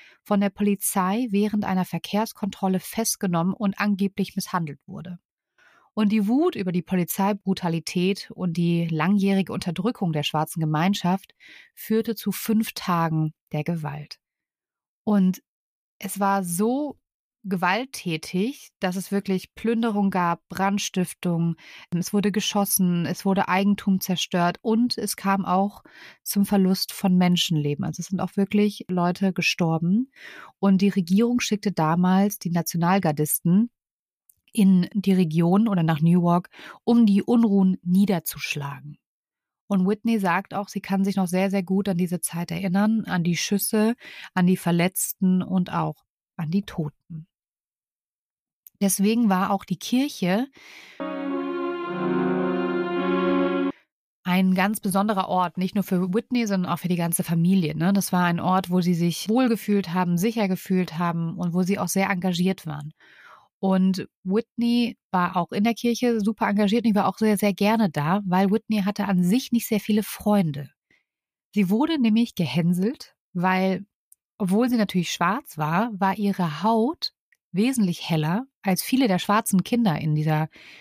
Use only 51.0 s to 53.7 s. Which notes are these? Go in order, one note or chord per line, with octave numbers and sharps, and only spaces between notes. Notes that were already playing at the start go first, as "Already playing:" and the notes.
Already playing: F#3 C#4 D#4
F4
D#3 F#3 C4
F4
F#3 C#4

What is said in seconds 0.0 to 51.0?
von der Polizei während einer Verkehrskontrolle festgenommen und angeblich misshandelt wurde. Und die Wut über die Polizeibrutalität und die langjährige Unterdrückung der schwarzen Gemeinschaft führte zu fünf Tagen der Gewalt. Und es war so gewalttätig, dass es wirklich Plünderung gab, Brandstiftung, es wurde geschossen, es wurde Eigentum zerstört und es kam auch zum Verlust von Menschenleben. Also es sind auch wirklich Leute gestorben. Und die Regierung schickte damals die Nationalgardisten in die Region oder nach Newark, um die Unruhen niederzuschlagen. Und Whitney sagt auch, sie kann sich noch sehr, sehr gut an diese Zeit erinnern, an die Schüsse, an die Verletzten und auch an die Toten. Deswegen war auch die Kirche